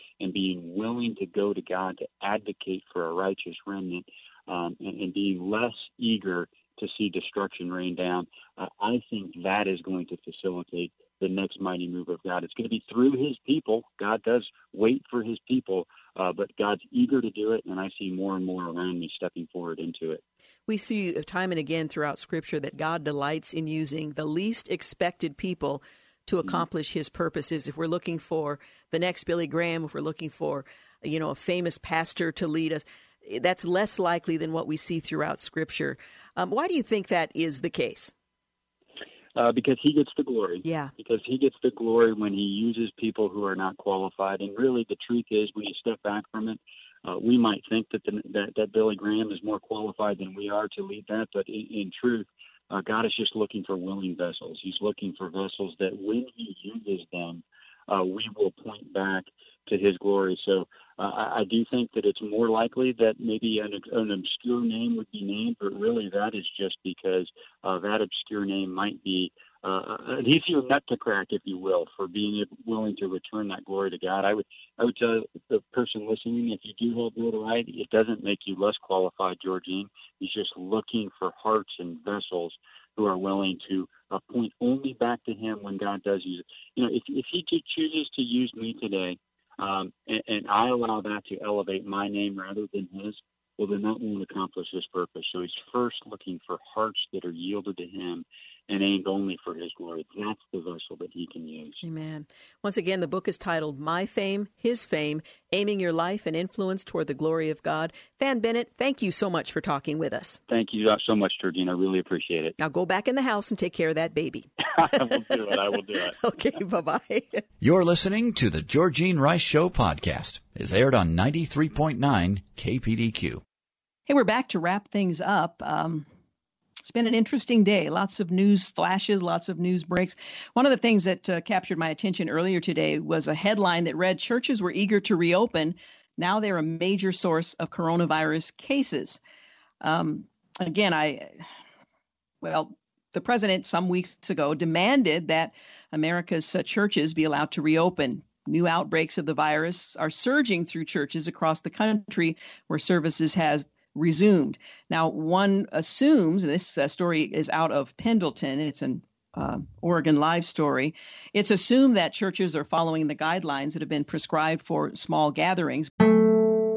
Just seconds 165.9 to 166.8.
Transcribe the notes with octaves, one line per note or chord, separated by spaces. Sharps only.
A3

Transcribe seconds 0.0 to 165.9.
and being willing to go to God to advocate for a righteous remnant, um, and, and being less eager to see destruction rain down. Uh, I think that is going to facilitate the next mighty move of God. It's going to be through His people. God does wait for His people, uh, but God's eager to do it, and I see more and more around me stepping forward into it. We see time and again throughout Scripture that God delights in using the least expected people to accomplish his purposes. If we're looking for the next Billy Graham, if we're looking for, you know, a famous pastor to lead us, that's less likely than what we see throughout Scripture. Um, why do you think that is the case? Uh, because he gets the glory. Yeah. Because he gets the glory when he uses people who are not qualified. And really, the truth is, when you step back from it, uh, we might think that, the, that that Billy Graham is more qualified than we are to lead that, but in, in truth, uh, God is just looking for willing vessels. He's looking for vessels that, when He uses them, uh, we will point back to His glory. So uh, I, I do think that it's more likely that maybe an, an obscure name would be named, but really that is just because uh, that obscure name might be uh, an easier nut to crack, if you will, for being willing to return that glory to God. I would, I would tell the person listening, if you do have notoriety, it doesn't make you less qualified, Georgene. He's just looking for hearts and vessels who are willing to uh, point only back to Him when God does use it. You know, if if He chooses to use me today, um, and, and I allow that to elevate my name rather than His, well, then that won't accomplish His purpose. So He's first looking for hearts that are yielded to Him and aimed only for his glory. That's the vessel that he can use. Amen. Once again, the book is titled My Fame, His Fame, Aiming Your Life and Influence Toward the Glory of God. Thann Bennett, thank you so much for talking with us. Thank you so much, Georgina. I really appreciate it. Now go back in the house and take care of that baby. I will do it. I will do it. okay, bye-bye. You're listening to the Georgene Rice Show podcast. It's aired on 93.9 KPDQ. Hey, we're back to wrap things up. Um, it's been an interesting day. Lots of news flashes, lots of news breaks. One of the things that uh, captured my attention earlier today was a headline that read Churches were eager to reopen. Now they're a major source of coronavirus cases. Um, again, I, well, the president some weeks ago demanded that America's uh, churches be allowed to reopen. New outbreaks of the virus are surging through churches across the country where services has resumed. Now, one assumes, and this uh, story is out of Pendleton, it's an uh, Oregon Live story. It's assumed that churches are following the guidelines that have been prescribed for small gatherings,